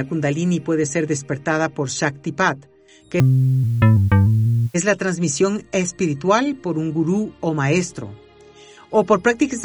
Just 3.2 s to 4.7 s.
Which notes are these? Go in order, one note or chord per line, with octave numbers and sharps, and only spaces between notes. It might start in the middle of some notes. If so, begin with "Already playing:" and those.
Already playing: C3
A2
A#2
A2
G2
G2
A2
A#2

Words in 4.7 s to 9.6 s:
es la transmisión espiritual por un gurú o maestro, o por prácticas